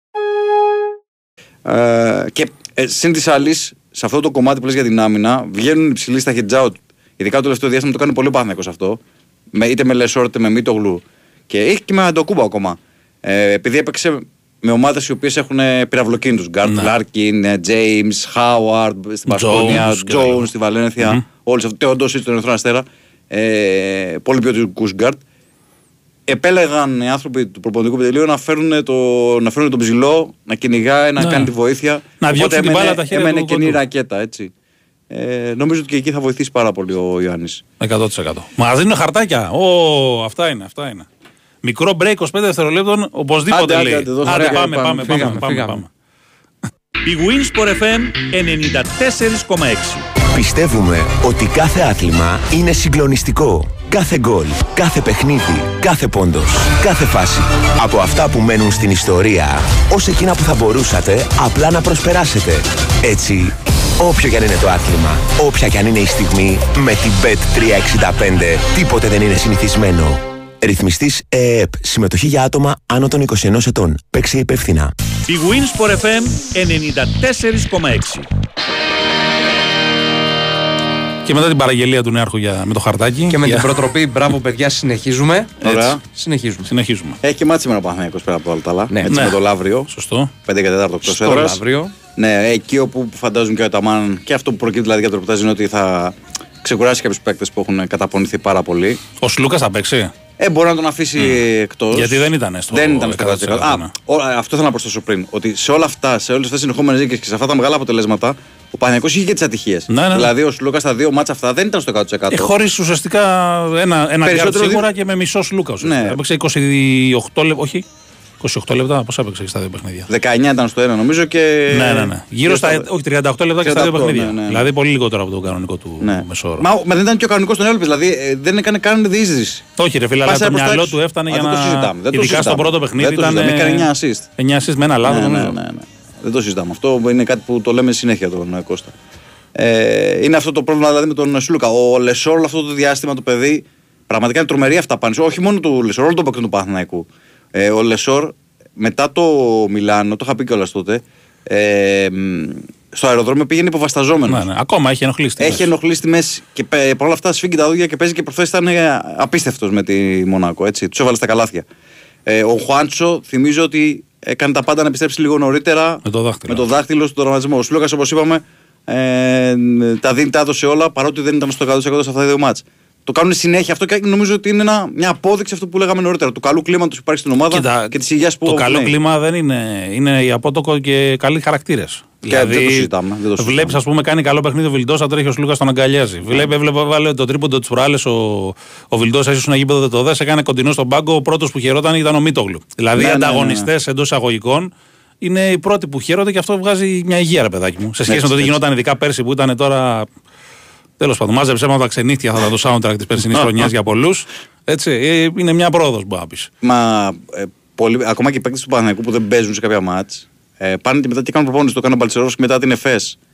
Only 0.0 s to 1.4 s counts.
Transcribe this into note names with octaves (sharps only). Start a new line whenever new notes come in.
G#4 G#5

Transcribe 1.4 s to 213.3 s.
Ε, και ε, συν τοις άλλοις, σε αυτό το κομμάτι που λες για την άμυνα, βγαίνουν υψηλοί στα hedge out. Ειδικά το τελευταίο διάστημα το κάνει πολύ Παναθηναϊκός αυτό. Με, είτε με Λεσόρ είτε με Μίτογλου. Και έχει και με Αντετοκούνμπο ακόμα. Ε, επειδή έπαιξε με ομάδες οι οποίες έχουν πυραυλοκίνητους. Γκάρτ Ναι. Λάρκιν, Τζέιμς, Χάουαρντ στην Μπασκόνια, Τζόουνς και τα Τζόουνς λοιπά. στη Βαλένθια. Όλοι αυτοί. Τεόντοσιτς τον Ερυθρό Αστέρα. Ε, πολύ ποιοτικού γκάρτ. Επέλεγαν οι άνθρωποι του προπονητικού επιτελείου να φέρουν, το, να φέρουν τον ψηλό, να κυνηγάει, να Ναι. κάνει τη βοήθεια. Να Οπότε διώξουν την έμενε- μπάλα τα χέρια Έμενε του καινή κοντού. ρακέτα, έτσι. Ε, νομίζω ότι και εκεί θα βοηθήσει πάρα πολύ ο Ιωάννης. 100%. Μα δίνουν χαρτάκια. Ω, αυτά είναι, αυτά είναι. Μικρό break 25 δευτερολέπτων, οπωσδήποτε Άντε, άντε, λέει. άντε, δώσε. Άντε, Ωραία, πάμε, πάμε, πάμε, πάμε, φύγαμε, πάμε, φύγαμε. πάμε. Η Winsport FM 94,6. Πιστεύουμε ότι κάθε άθλημα είναι συγκλονιστικό. Κάθε γκολ, κάθε παιχνίδι, κάθε πόντος, κάθε φάση. Από αυτά που μένουν στην ιστορία, ως εκείνα που θα μπορούσατε απλά να προσπεράσετε. Έτσι, όποιο κι αν είναι το άθλημα, όποια κι αν είναι η στιγμή, με την Bet365 τίποτε δεν είναι συνηθισμένο. Ρυθμιστής ΕΕΠ. Συμμετοχή για άτομα άνω των 21 ετών. Παίξε υπεύθυνα. Η Winsport FM 94,6. Και μετά την παραγγελία του Νέαρχου για, με το χαρτάκι. Και με για- την προτροπή, μπράβο παιδιά, συνεχίζουμε. Ωραία. Έτσι, Συνεχίζουμε. Συνεχίζουμε. Έχει και μάτι σήμερα ο Παναθηναϊκός πέρα από όλα τα άλλα. Ναι. έτσι Ναι. με το Λαύριο. Σωστό. 5 και 4 εκτός Στο έδρας. Λαύριο. Ναι, εκεί όπου φαντάζουν και ο Αταμάν και αυτό που προκύπτει δηλαδή για το ρεπορτάζ είναι ότι θα ξεκουράσει κάποιους παίκτες που έχουν καταπονηθεί πάρα πολύ. Ο Σλούκας θα παίξει; Ε, μπορεί να τον αφήσει εκτός. Γιατί δεν ήταν στο Δεν ήταν στο 100%. 100%. Α, ναι. ο- αυτό θέλω να προσθέσω πριν. Ότι σε όλα αυτά, σε όλες αυτές τις συνεχόμενες νίκες και σε αυτά τα μεγάλα αποτελέσματα, ο Παναθηναϊκός είχε και τις ατυχίες. Ναι, ναι, ναι. Δηλαδή, ο Σλούκας στα δύο μάτσα αυτά δεν ήταν στο 100%. Ε, Χωρίς ουσιαστικά ένα, ένα γκάρτ Περισσότερο σίγουρα δι- και με μισό Σλούκα. ουσιαστικά. Ναι. Έπαιξε 28 λεπτά. Όχι. 28 λεπτά. Πώς έπαιξε στα δύο παιχνίδια; 19 ήταν στο ένα νομίζω και. Ναι, ναι, ναι. Γύρω στα. στο- Όχι, 38 λεπτά και στα δύο 38, παιχνίδια. ναι, ναι, ναι. Δηλαδή πολύ λιγότερο από τον κανονικό του Ναι. μέσο όρο. Μα, μα δεν ήταν και ο κανονικός τον έλειπε. Δηλαδή ε, δεν έκανε καν διείσδυση. Όχι, ρε φίλε, αλλά Πάσα το προς τα μυαλό έξω. του έφτανε Α, για δεν να. το συζητάμε, δεν το Ειδικά στο συζητάμε. πρώτο παιχνίδι Δεν το ήταν. συζητάμε. Έκανε 9 assist. 9 assist με ένα λάθος. ναι, ναι, ναι, ναι. Δεν το συζητάμε. Αυτό είναι κάτι που το λέμε συνέχεια τον ε, Κώστα. Ε, είναι αυτό το πρόβλημα δηλαδή με τον Σλούκα. Ο Λεσόρ όλο αυτό το διάστημα το παιδί πραγματικά είναι τρομερή αυτά πάνω. Όχι μόνο του Λεσόρ, όλο το παίκτο του Παναθηναϊκού. Ε, ο Λεσόρ μετά το Μιλάνο, το είχα πει κιόλας τότε, ε, μ, στο αεροδρόμιο πήγαινε υποβασταζόμενος. Ναι, ναι. Ακόμα έχει ενοχλήσει. τη Έχει μέση. ενοχλήσει στη μέση. Και πε- παρόλα αυτά σφίγγει τα δόντια και παίζει και προχθές ήταν απίστευτος με τη Μονάκο. Έτσι. Τους έβαλε στα καλάθια. Ε, ο Χουάντσο θυμίζω ότι έκανε τα πάντα να επιστρέψει λίγο νωρίτερα Με το δάχτυλο. με το δάχτυλο στον τραυματισμό. Ο Σλούκας, όπως είπαμε, ε, τα δίνει, τα έδωσε όλα παρότι δεν ήταν στο 100% σε αυτά τα δύο μάτς. Το κάνουν συνέχεια αυτό και νομίζω ότι είναι ένα, μια απόδειξη αυτό που λέγαμε νωρίτερα. Του καλού κλίματος που υπάρχει στην ομάδα Κοίτα, και της υγείας που Το καλό ναι. κλίμα δεν είναι. Είναι οι απότοκο και καλοί χαρακτήρες. δεν το συζητάμε, δεν το συζητάμε. βλέπεις, ας πούμε, κάνει καλό παιχνίδι ο Βιλντό, τρέχει ο Σλούκας τον αγκαλιάζει. Βλέπει, έβλεπε, βάλε το τρίποντο της προάλλε ο, ο Βιλντό, έσαι ένα γήπεδο δεν το δες, έκανε κοντινό στον πάγκο. Ο πρώτος που χαιρόταν ήταν ο Μίτογλου. Δηλαδή Ναι, οι ναι, ναι, ναι. ανταγωνιστές εντός εισαγωγικών είναι οι πρώτοι που χαίρονται και αυτό βγάζει μια υγεία, ρε παιδάκι μου. Σε σχέση Έτσι, με το τι έτσι. γινόταν ειδικά πέρσι που ήταν τώρα. Τέλος πάντων, μάζεψε με τα ξενύχτια θα ήταν το soundtrack της περσινής χρονιάς για πολλούς. Έτσι, ε, είναι μια πρόοδος, μπορεί να πεις. Μα ε, πολλοί, ακόμα και οι παίκτες του Παναγικού που δεν παίζουν σε κάποια μάτς, ε, πάνε και μετά και κάνουν προπόνηση. Το έκανε ο Μπαλτσερόφσκι μετά την ΕΦΕΣ.